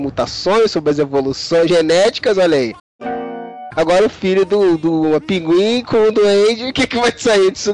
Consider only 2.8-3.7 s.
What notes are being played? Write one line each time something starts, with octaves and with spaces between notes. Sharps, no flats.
F3 A#3 C4 G4 D5 F#5